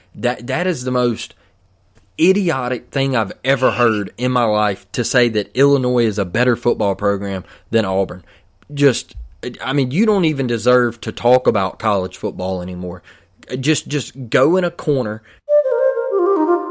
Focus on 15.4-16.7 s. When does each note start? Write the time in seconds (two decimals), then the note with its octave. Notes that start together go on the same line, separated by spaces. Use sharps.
15.49 D5
15.64 C5
15.72 A#4
15.79 C5
15.95 A#4
16.11 G4
16.19 F4
16.26 G4
16.36 D#4
16.47 F4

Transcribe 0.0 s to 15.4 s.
that that is the most idiotic thing I've ever heard in my life to say that Illinois is a better football program than Auburn. Just, I mean, you don't even deserve to talk about college football anymore. Just, just go in a corner,